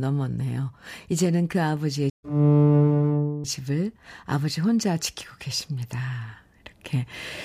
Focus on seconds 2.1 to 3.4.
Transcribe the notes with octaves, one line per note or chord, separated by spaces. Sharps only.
D3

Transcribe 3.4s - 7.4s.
집을 아버지 혼자 지키고 계십니다. 이렇게